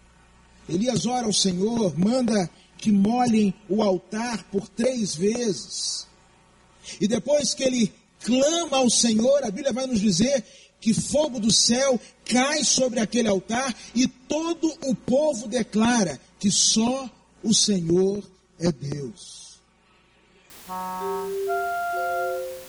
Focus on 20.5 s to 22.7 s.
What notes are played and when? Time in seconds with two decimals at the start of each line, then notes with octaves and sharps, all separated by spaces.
20.69 F#3
21.01 G4
21.49 F5
21.93 F#4 C5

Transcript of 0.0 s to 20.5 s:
Elias ora ao Senhor, manda que molhem o altar por três vezes. E depois que ele clama ao Senhor, a Bíblia vai nos dizer que fogo do céu cai sobre aquele altar e todo o povo declara que só o Senhor é Deus.